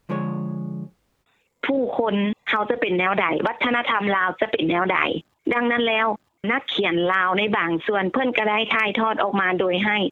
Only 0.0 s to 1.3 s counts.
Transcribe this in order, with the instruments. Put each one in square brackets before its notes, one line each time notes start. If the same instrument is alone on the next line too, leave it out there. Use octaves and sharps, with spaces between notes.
[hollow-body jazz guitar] D3 F3 G#3 G#4 C#5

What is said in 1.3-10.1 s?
ผู้คนเขาจะเป็นแนวใด วัฒนธรรมลาวจะเป็นแนวใดดังนั้นแล้วนักเขียนลาวในบางส่วนเพื่อนก็ได้ถ่ายทอดออกมาโดยให้